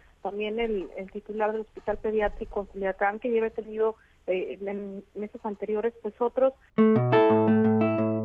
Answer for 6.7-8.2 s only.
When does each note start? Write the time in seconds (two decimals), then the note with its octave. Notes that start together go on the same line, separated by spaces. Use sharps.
6.78 A3
6.96 B2
7.12 E4 A4
7.30 A2
7.48 A3
7.64 A2
7.81 E4
7.98 A2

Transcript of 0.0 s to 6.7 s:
también el, titular del Hospital Pediátrico, Culiacán, que ya tenido eh, en meses anteriores, pues otros